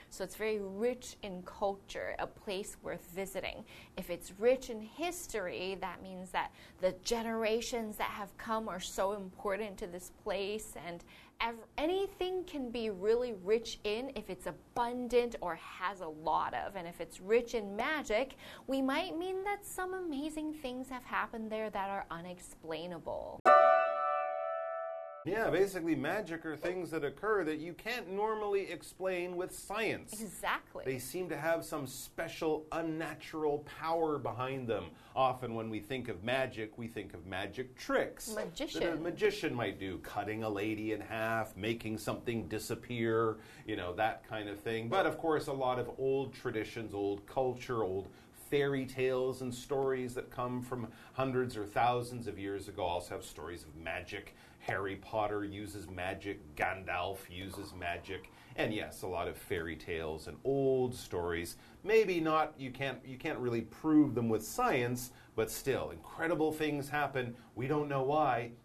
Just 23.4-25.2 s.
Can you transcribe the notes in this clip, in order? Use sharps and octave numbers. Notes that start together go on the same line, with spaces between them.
D5 E5 F#5